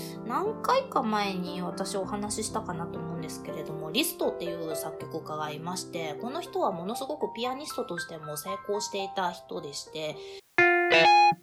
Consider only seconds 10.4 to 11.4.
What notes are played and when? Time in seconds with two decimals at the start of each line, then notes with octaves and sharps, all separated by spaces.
10.58 F4 F#5
10.92 B4 E5
11.05 G#5